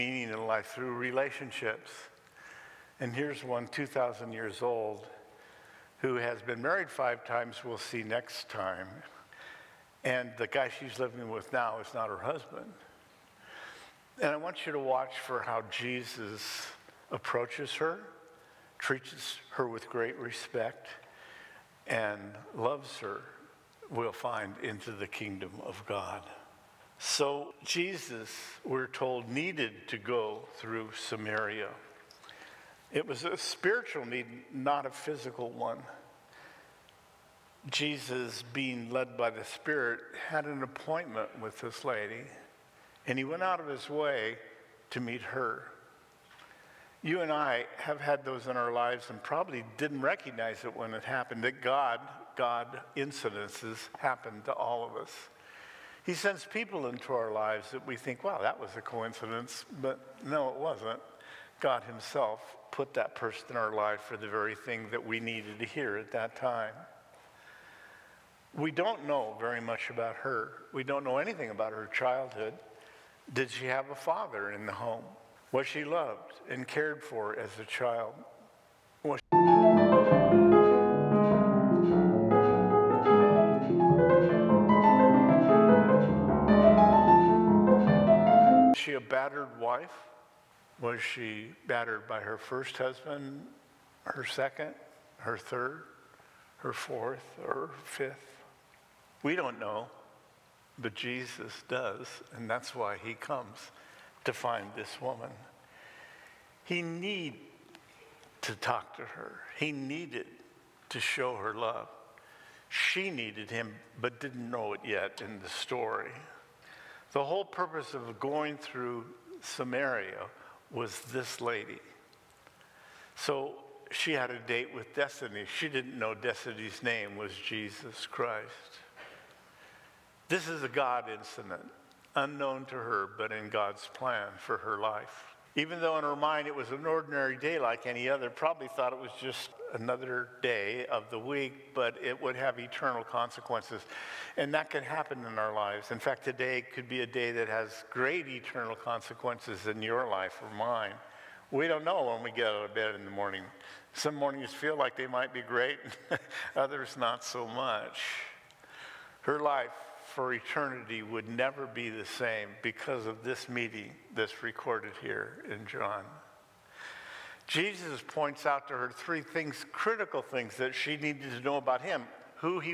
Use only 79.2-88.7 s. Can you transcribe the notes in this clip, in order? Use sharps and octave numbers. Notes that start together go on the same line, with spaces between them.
F3 A5
G#5
A3
E5
G#2 D5
G#3 C5
C5
A1 D5
G#2 F4
G#3 G#4
B3
D3
G#3
C2
C3
F3
B1
A2
B3 G#4
B1
B2 G#4
B3 A4
G#2 G#4
D5
E3
E5
C3
F3
G#5
E2
B4
F3 C5
A3 D5
G#2 C5
G#3 B5
A5
C4
C5
C3
D4
E3 E4
A3 G#4
G#2 B4
D3 C5
E1
D2
G#3 D5
B1 E5
G#5
B2 A5
F3 A5
A3
G#2
B3 C5
E2 D5
B2 E5
A3 F5
C4 F5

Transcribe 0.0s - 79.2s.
meaning in life through relationships. And here's one 2,000 years old who has been married five times, we'll see next time. And the guy she's living with now is not her husband. And I want you to watch for how Jesus approaches her, treats her with great respect, and loves her, we'll find into the kingdom of God. So Jesus, we're told, needed to go through Samaria. It was a spiritual need, not a physical one. Jesus, being led by the Spirit, had an appointment with this lady, and he went out of his way to meet her. You and I have had those in our lives and probably didn't recognize it when it happened, that God, God incidences happen to all of us. He sends people into our lives that we think, wow, that was a coincidence. But no, it wasn't. God Himself put that person in our life for the very thing that we needed to hear at that time. We don't know very much about her. We don't know anything about her childhood. Did she have a father in the home? Was she loved and cared for as a child? Was